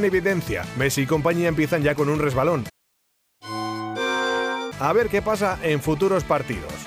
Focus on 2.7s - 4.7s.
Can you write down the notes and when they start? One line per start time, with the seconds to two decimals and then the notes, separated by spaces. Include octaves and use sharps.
3.43 A2 F#5 C6
3.96 C4 F#4 A#4 C5 D6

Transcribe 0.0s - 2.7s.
en evidencia. Messi y compañía empiezan ya con un resbalón.